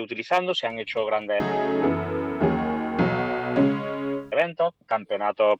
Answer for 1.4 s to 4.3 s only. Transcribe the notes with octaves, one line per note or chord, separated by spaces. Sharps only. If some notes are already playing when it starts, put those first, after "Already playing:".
Already playing: C#3 F#3 A3 D#4 G#4
F#2 E3 B3 E4 A4
D#2 D#3 F#3 C#4 G#4
B1 B2 F#3
C#3 G#3 C#4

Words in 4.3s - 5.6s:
eventos, campeonatos